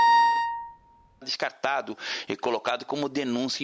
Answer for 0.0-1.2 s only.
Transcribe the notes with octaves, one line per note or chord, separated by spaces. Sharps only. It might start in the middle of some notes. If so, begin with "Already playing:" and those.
Already playing: A#5